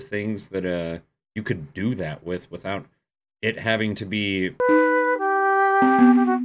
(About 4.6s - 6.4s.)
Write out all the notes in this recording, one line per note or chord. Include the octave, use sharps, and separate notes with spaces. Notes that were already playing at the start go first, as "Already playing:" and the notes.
Already playing: B4
D#4
G4
C4
B3
G4
F#4